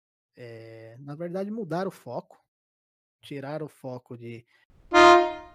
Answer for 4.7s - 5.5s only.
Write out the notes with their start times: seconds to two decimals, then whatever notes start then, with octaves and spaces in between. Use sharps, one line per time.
4.94 D#4 F4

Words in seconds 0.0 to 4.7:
é, na verdade, mudar o foco, tirar o foco de